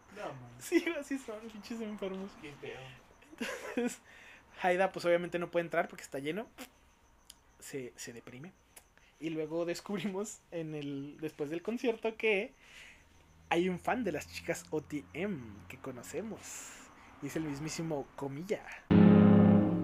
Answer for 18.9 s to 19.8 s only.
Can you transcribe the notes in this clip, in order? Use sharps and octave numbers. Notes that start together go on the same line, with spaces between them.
F2 G#2